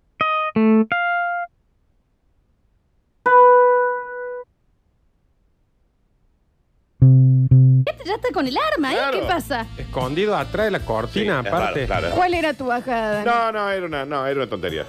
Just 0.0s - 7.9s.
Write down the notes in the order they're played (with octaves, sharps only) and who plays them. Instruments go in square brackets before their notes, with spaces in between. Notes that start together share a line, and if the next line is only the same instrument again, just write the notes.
[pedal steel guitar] D#5
A3
F5
[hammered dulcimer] B4
[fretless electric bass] C3
C3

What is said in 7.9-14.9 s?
este ya está con el arma, ¿eh? Claro. ¿Qué pasa? Escondido atrás de la Sí, cortina, es aparte. claro. ¿Cuál era tu bajada? Dani? No, no, era una, no, era una tontería.